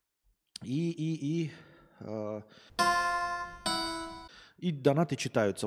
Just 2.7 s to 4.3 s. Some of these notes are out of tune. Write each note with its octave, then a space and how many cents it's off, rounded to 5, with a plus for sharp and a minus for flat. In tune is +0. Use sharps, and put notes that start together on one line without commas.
F4 +0 C5 -15
E4 +0 F#5 +0